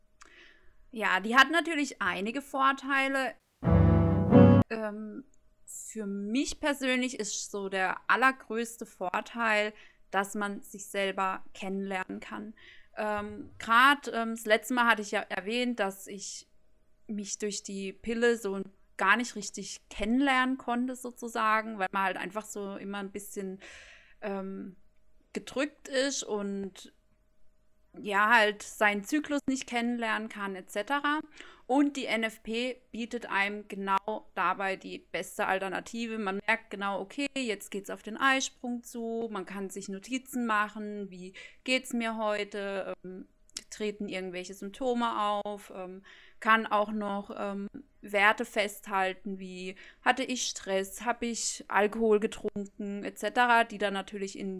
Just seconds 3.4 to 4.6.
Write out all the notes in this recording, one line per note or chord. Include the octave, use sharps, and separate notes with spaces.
D2 G2 E3 F#3
D#2 G#2 C#3 F#3 B3 C#4